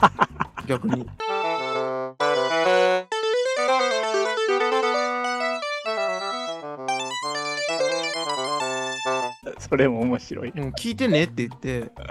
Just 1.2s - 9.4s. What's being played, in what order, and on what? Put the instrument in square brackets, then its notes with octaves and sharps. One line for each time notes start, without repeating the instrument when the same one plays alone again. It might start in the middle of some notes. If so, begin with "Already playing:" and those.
Already playing: [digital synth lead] A4
[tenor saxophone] G3
E3
C3
C3
[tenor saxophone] D3 [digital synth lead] B4
[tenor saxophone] C3
E3
F#3
[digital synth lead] A4
A4
B4
C5
[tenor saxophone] B3 [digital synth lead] D5
[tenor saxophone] C4 [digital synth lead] C5
[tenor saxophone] B3 [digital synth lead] C5
[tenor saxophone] A3 [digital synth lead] C5
[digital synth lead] A4
G4
B4
A4
[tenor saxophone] B3 [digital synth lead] G4
[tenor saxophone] B3 [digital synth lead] A4
[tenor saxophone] C4 [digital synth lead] A4
[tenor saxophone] B3 [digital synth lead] A4
[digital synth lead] D5
F#5
E5
D5
[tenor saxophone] A3 [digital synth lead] E5
[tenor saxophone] G3
F#3
G3
B3
E3
D3
C3
[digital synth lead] G5
A5
B5
[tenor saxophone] D3 [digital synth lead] C6
[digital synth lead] D5
D5
D5
[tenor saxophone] E3 [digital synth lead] E5
[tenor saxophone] D3 [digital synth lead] C5
[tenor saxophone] E3 [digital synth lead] C5
[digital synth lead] D5
[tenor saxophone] E3 [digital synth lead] C6
[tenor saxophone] D3 [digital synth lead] B5
[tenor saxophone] C3
[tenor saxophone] D3 [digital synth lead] C6
[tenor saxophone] C3 [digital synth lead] A5
[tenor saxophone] C3
B2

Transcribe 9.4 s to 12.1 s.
それも面白い。うん聞いてねって言って、